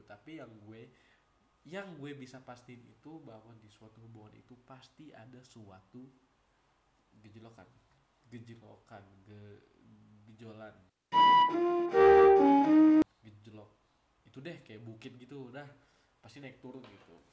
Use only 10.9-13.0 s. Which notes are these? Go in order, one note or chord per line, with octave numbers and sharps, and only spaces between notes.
B5
F4
G4 A#4
C#4
D#4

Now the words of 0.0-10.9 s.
Tapi yang gue yang gue bisa pastiin itu bahwa di suatu hubungan itu pasti ada suatu gejolokan gejolokan ge, gejolan